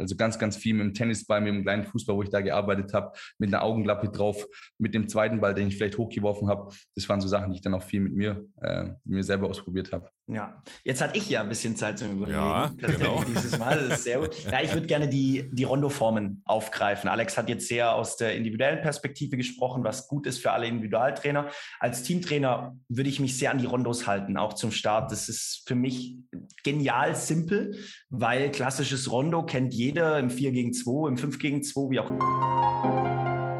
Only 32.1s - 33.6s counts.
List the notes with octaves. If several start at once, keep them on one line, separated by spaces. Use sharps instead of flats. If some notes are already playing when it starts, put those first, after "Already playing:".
Already playing: C3 F3 G#3 C4
C6
A#5
A#5
G#5
C3 F3 G#3 C4 G5
G5
F5
F5